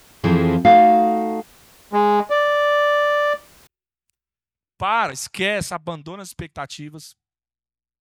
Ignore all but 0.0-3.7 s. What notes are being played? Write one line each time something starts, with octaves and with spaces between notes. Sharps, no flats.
F2 E3 F3 C4 E4 G#4
A3 D#4 F#4 F5
G#3
D5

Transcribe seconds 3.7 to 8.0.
Para, esquece, abandona as expectativas.